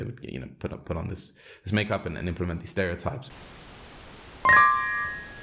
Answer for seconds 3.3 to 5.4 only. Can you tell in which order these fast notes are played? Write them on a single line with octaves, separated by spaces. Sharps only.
C6 A#6 G#6 D6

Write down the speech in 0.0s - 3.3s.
would you know put up, put on this this makeup and, and implement these stereotypes